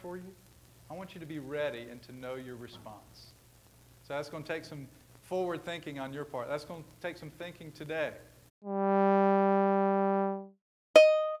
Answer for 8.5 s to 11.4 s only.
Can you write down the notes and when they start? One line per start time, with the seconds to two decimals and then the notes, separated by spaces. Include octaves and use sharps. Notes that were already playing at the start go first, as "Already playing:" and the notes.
8.64 G3
10.96 D#5